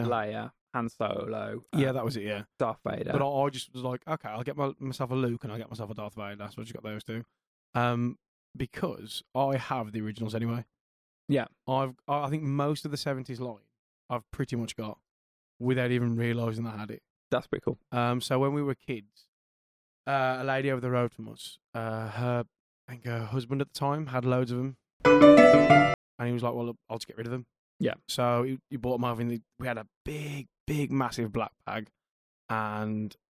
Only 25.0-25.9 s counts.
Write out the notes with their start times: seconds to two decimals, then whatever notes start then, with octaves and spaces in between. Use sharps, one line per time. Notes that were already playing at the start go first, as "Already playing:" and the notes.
25.05 D3 B4
25.21 D3 D5
25.37 B3 E5
25.53 D3
25.70 D3 F5